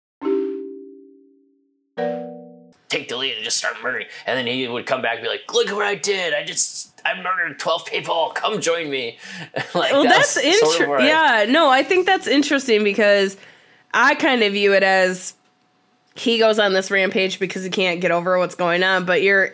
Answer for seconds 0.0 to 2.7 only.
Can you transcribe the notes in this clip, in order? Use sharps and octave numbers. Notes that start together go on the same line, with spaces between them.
C#4 D#4 E4 G4
F3 B3 A#4 B4 D5 F#5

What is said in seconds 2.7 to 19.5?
take the lead and just start murdering, and then he would come back and be like, look what I did. I just I murdered twelve people. Come join me. like, well that's, sort of interesting I- yeah no i think that's interesting because i kind of view it as he goes on this rampage because he can't get over what's going on but you're